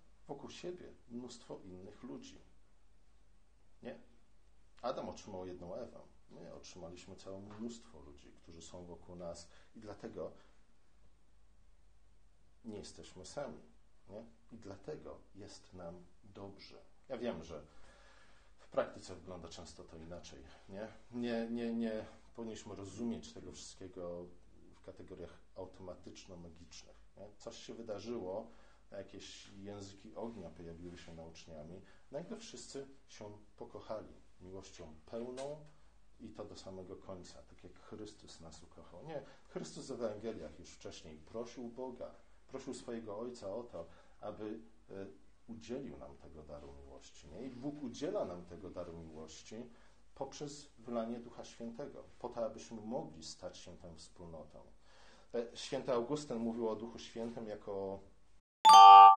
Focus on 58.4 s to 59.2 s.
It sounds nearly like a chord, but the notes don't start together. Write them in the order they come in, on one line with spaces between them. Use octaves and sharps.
A5 D6 G5